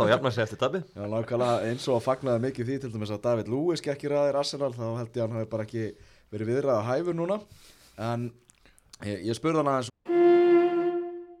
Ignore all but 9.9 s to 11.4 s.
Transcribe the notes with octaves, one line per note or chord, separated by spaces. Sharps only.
F4